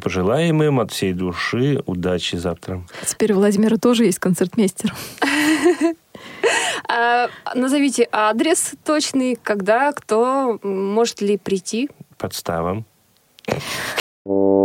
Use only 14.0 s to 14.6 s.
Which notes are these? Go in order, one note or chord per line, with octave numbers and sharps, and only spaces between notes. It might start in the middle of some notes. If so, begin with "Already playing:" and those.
G2